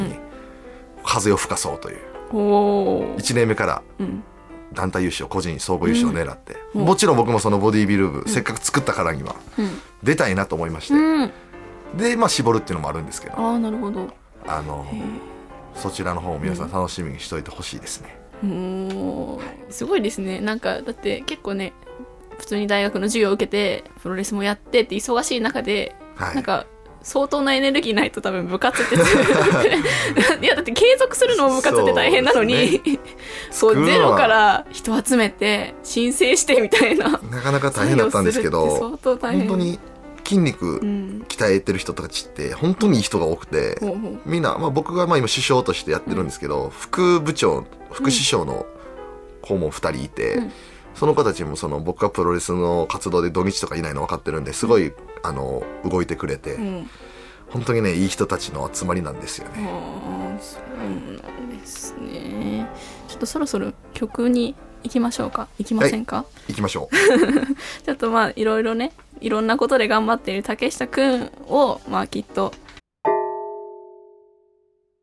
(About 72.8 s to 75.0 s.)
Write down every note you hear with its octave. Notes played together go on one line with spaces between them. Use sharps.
F#4 G#4 D#5 E5 A5